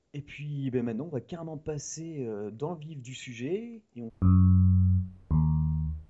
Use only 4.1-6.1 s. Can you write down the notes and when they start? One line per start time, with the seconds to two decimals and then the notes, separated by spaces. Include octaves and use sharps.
4.22 F#2
5.31 D#2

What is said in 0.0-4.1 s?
Et puis ben maintenant on va carrément passer dans le vif du sujet et on